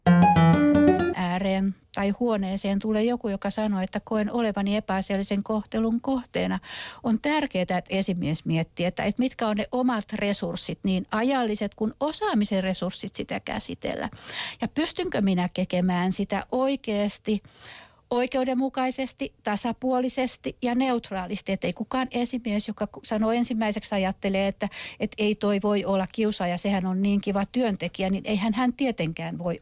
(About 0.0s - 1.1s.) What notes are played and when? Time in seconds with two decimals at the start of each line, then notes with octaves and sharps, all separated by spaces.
0.06 F3
0.22 G#5
0.36 E3
0.53 D4
0.75 D4
0.87 F#4
0.99 F4